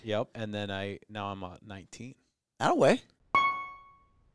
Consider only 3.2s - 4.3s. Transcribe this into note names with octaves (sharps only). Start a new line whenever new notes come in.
C#6